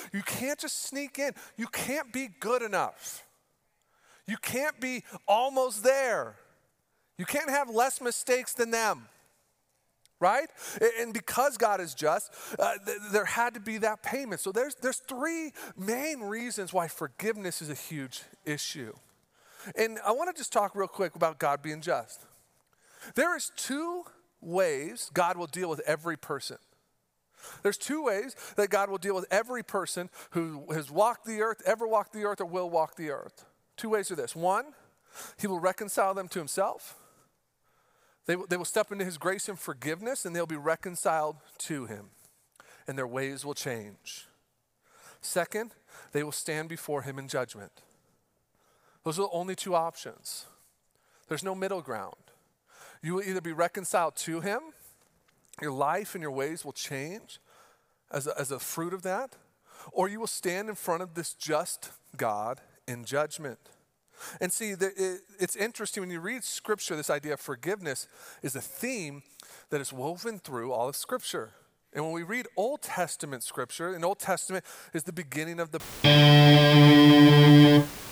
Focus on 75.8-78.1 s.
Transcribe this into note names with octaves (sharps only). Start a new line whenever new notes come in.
D3 D4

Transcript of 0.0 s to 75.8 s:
You can't just sneak in. You can't be good enough. You can't be almost there. You can't have less mistakes than them. Right? And because God is just, uh, th- there had to be that payment. So there's, there's three main reasons why forgiveness is a huge issue. And I want to just talk real quick about God being just. There is two ways God will deal with every person. There's two ways that God will deal with every person who has walked the earth, ever walked the earth, or will walk the earth. Two ways are this. One, he will reconcile them to himself. They, they will step into his grace and forgiveness, and they'll be reconciled to him, and their ways will change. Second, they will stand before him in judgment. Those are the only two options. There's no middle ground. You will either be reconciled to him, your life and your ways will change as a, as a fruit of that, or you will stand in front of this just God in judgment. And see, it's interesting when you read Scripture, this idea of forgiveness is a theme that is woven through all of Scripture. And when we read Old Testament scripture, and Old Testament is the beginning of the